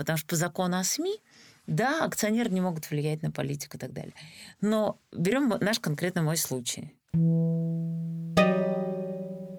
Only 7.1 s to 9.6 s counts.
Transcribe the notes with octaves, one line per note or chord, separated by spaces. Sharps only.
E3
F#3 G3 D#5